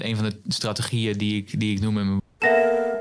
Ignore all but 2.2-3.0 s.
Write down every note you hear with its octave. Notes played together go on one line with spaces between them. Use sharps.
A#3 B3 A4 A#4 E5 A#6 E7